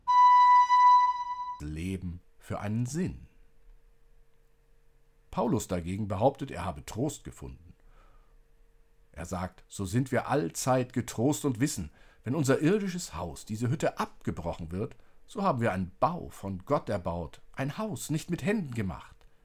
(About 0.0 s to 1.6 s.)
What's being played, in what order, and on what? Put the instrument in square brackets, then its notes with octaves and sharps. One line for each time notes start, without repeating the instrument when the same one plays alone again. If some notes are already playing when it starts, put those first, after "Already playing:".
[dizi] B5